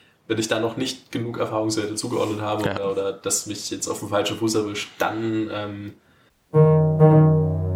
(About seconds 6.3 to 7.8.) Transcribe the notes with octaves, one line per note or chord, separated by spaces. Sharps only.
F#2 D#3
D#3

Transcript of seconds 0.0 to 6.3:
wenn ich da noch nicht genug Erfahrungswerte zugeordnet habe ja. oder, oder das mich jetzt auf den falschen Fuß erwischt, dann, ähm,